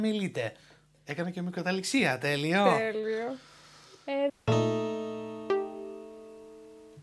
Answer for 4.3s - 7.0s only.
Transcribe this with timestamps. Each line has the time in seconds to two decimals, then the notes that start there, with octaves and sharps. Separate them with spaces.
4.48 A#2 A3 D#4
5.50 G4